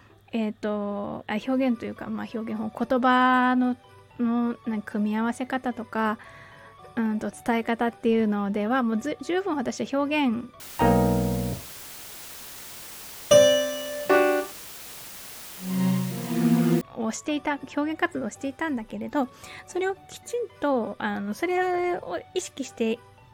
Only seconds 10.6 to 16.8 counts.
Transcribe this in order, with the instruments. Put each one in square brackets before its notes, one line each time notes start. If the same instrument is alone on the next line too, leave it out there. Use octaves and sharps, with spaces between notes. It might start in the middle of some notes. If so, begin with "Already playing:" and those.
[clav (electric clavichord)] B1 A#3 D#4 D#5 G5 A#5
[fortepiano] C4 [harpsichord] D5
[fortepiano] D4 F#4 G4
[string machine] C3 F#3 A#5 C6
E3 F3 A#3 B3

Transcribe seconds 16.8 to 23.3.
をしていた表現活動をしていたんだけれどそれをきちんとあのそれを意識して